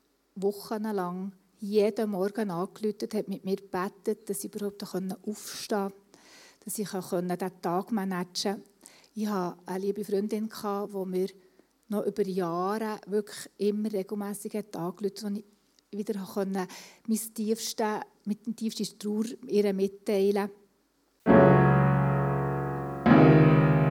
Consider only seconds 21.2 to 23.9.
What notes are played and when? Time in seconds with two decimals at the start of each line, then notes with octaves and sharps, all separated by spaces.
21.26 C#2 C#3 F#3 A3
23.06 C#2 C3 D#3